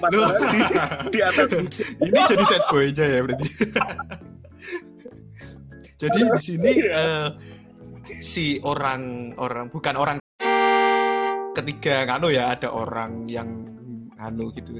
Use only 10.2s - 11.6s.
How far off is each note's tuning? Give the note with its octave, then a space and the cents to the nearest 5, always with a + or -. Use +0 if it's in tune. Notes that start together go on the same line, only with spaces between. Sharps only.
A#3 +0 G4 +0